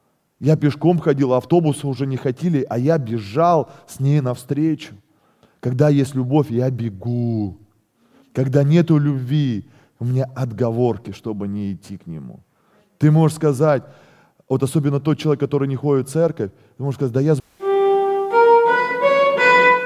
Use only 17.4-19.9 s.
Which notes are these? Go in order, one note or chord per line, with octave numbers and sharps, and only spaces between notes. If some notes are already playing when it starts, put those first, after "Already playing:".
G4
A#4
B4
C#5
B4